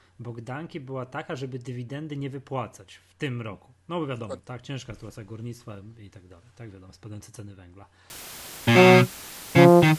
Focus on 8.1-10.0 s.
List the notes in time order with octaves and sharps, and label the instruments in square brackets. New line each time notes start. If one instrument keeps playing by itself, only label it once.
[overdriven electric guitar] A#2
[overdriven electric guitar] B2 [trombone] F#3
[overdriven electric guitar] C#3 [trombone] F3
[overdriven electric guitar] D#3